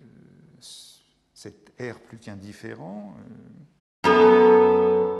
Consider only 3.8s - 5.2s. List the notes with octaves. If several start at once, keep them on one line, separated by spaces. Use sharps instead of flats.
F#2 B3 A4